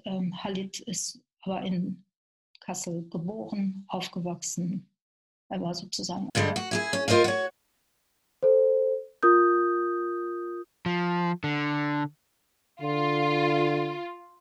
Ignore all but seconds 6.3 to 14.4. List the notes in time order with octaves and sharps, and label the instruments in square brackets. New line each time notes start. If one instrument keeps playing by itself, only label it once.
[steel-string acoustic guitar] G2 D3 G3 G#3
F#4
E4 G4 G#4
C#4
F4 A#4 C5 D#5 F5
F#4 C#5
[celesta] A4 C5
F4 A#4 D#6 G6
[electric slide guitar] F3
D3
[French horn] D3 [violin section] F4